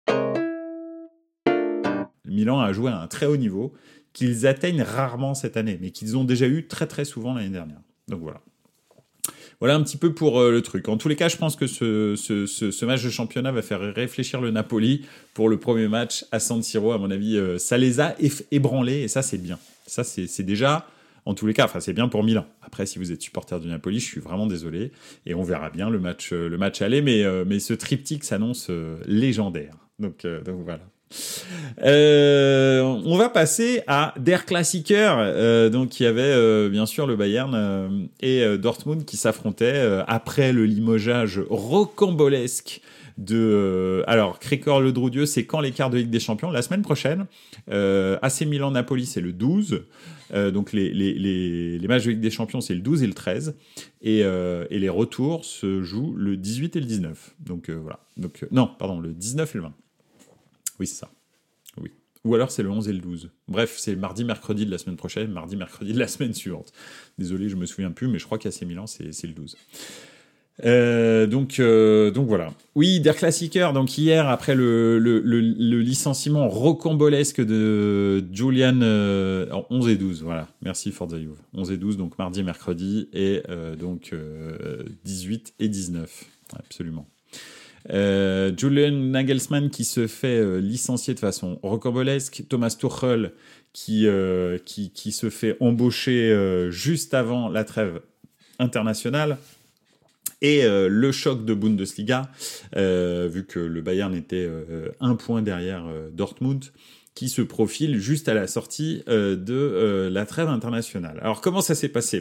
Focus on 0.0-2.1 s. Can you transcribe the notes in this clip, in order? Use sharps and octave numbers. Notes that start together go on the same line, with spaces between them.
C3 G#3 A#4 C#5 D#5
E4
A3 D4 F4 A4 A#4
G2 B2 G3 A#3 D4 D#4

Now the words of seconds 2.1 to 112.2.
Milan a joué à un très haut niveau qu'ils atteignent rarement cette année, mais qu'ils ont déjà eu très très souvent l'année dernière. Donc voilà. Voilà un petit peu pour euh, le truc. En tous les cas, je pense que ce, ce, match de championnat va faire réfléchir le Napoli pour le premier match à San Siro. À mon avis, euh, ça les a ébranlés et ça, c'est bien. Ça, c'est déjà, en tous les cas, enfin, c'est bien pour Milan. Après, si vous êtes supporter du Napoli, je suis vraiment désolé. Et on verra bien le match, euh, le match aller. Mais, mais ce triptyque s'annonce légendaire. Donc, donc voilà. Euh, on va passer à Der Klassiker. Euh, donc, il y avait euh, bien sûr le Bayern et Dortmund qui s'affrontaient après le limogeage rocambolesque de. alors, Cricor Le Droudieu, c'est quand les quarts de Ligue des Champions? La semaine prochaine. AC Milan-Napoli, c'est le 12. donc, les, les, matchs de Ligue des Champions, c'est le 12 et le 13. Et, et, les retours se jouent le 18 et le 19. Donc, voilà. Donc, non, pardon, le 19 et le 20. Oui, c'est ça. Ou alors c'est le 11 et le 12. Bref, c'est mardi, mercredi de la semaine prochaine, mardi, mercredi de la semaine suivante. Désolé, je me souviens plus, mais je crois qu'à ces Milan, c'est le 12. Euh, donc, euh, donc voilà. Oui, Der Klassiker. Donc hier, après le, licenciement rocambolesque de Julian, 11 euh, et 12. Voilà. Merci Forza Juve. 11 et 12, donc mardi, mercredi, et donc 18 et 19. Absolument. Euh, Julian Nagelsmann qui se fait euh, licencier de façon rocambolesque, Thomas Tuchel qui, euh, se fait embaucher juste avant la trêve internationale. Et le choc de Bundesliga, vu que le Bayern était un point derrière Dortmund, qui se profile juste à la sortie euh, de euh, la trêve internationale. Alors comment ça s'est passé?